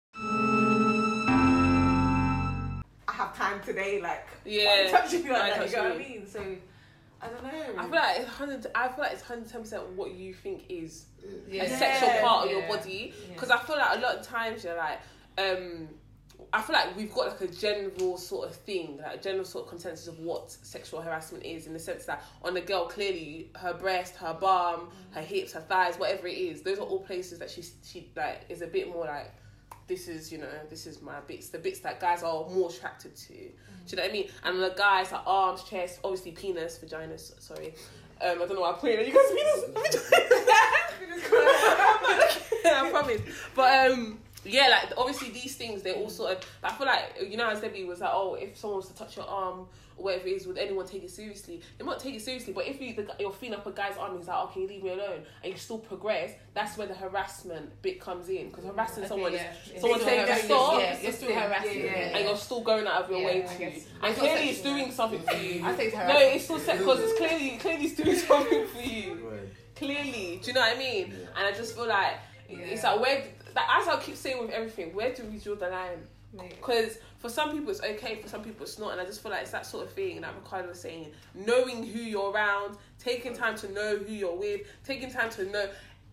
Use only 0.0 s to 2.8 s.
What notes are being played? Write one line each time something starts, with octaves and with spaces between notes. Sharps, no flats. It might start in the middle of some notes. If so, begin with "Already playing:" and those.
C3 G#3 A3 E6
F#1 F2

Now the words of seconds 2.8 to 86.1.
I have time today, like Yeah, why you touching me like you that? You know what I mean? So I don't know. I feel like it's hundred. I feel like it's hundred ten percent what you think is Yeah. a Yeah. sexual part of your Yeah. body. Yeah. Because I feel like a lot of times you're like, um, I feel like we've got like a general sort of thing, like a general sort of consensus of what sexual harassment is, in the sense that on a girl, clearly her breast, her bum, her hips, her thighs, whatever it is, those are all places that she she like is a bit more like. This is, you know, this is my bits, the bits that guys are more attracted to. Do you know what I mean? And the guys, are arms, chest, obviously penis, vagina, sorry. Um, I don't know why I'm it. You guys penis. I promise. But um, yeah, like obviously these things they all sort of. I feel like you know, as Debbie was like, oh, if someone was to touch your arm or whatever it is, would anyone take it seriously? They might take it seriously, but if you, the, you're feeling up a guy's arm, he's like, oh, can you leave me alone? And you still progress. That's where the harassment bit comes in because harassing Okay, someone yeah. is Yeah. someone They to say have that stop. Yeah, you're still harassing. Yeah, yeah, yeah. And you're still going out of your Yeah, way to, guess. and I clearly it's sexual doing something for you. I think it's No, it's still sex because it's clearly clearly it's doing something for you. Right. Clearly, do you know what I mean? Yeah. And I just feel like it's Yeah. like where, like, as I keep saying with everything, where do we draw the line? Mate. Because for some people it's okay, for some people it's not, and I just feel like it's that sort of thing that Ricardo was saying, knowing who you're around, taking time to know who you're with, taking time to know